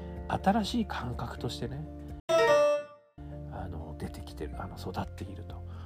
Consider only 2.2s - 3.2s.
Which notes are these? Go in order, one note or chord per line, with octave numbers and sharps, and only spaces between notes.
E4
A#4
D4